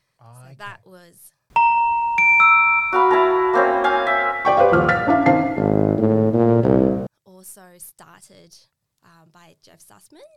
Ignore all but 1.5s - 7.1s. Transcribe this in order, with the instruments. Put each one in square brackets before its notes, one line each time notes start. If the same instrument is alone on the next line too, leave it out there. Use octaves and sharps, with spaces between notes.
[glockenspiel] A#5
D7
E6
[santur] F#4 F5 B5
E4 A5 A#5
A#3 C4 C#4
F5 G#5
E5
[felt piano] D5 G5 C#6
G4 B4 C5 D5 F5
D#1 F3 F6
F5 F6 A6 B6
C#4 D4 E4 F5
D#3 C4 F5 A5 C7
[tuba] G#1
A2
A#2
C2